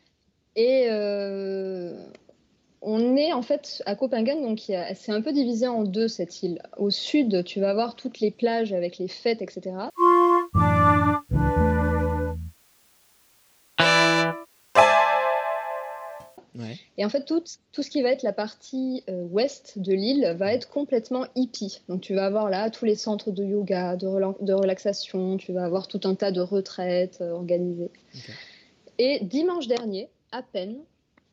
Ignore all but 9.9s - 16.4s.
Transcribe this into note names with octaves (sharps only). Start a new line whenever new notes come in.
F4 C6 C#6
F#2 A2 E3 D4 D6
D1 C#2 E3 D4 B4
E2 A3
E3 E4 D5
C5 D5 E5 G#5 A5